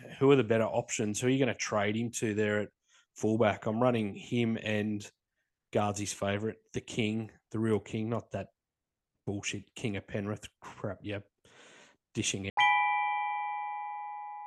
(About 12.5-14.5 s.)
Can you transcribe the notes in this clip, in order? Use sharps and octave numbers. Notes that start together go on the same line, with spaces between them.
G#5 B5 B6 D7 G7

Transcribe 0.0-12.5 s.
who are the better options? Who are you going to trade him to there at fullback? I'm running him and Gardsy's favourite, the King, the real King, not that bullshit King of Penrith crap. Yep, dishing